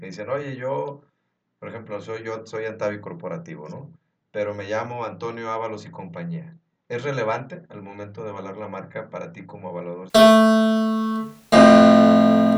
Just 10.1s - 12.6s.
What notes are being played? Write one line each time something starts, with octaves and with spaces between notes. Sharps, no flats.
A3
F2 A2